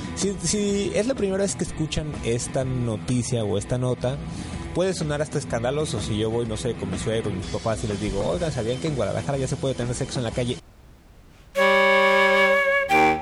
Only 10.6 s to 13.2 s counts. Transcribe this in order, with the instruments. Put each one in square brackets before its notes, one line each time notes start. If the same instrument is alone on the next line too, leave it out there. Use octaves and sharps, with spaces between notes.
[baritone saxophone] G3 [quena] C#5
[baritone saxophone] D#2 [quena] G5